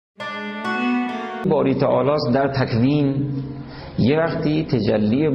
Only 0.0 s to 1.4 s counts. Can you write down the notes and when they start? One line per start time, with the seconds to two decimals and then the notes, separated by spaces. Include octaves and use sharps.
0.20 G#3 D4
0.50 A3
0.65 F#4
0.79 B3
1.08 A3 A#3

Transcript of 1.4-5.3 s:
باری تعالی در تکوین یه وقتی تجلی